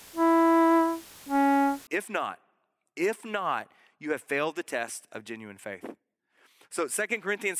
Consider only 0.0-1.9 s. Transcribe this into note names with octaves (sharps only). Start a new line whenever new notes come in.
E4
C#4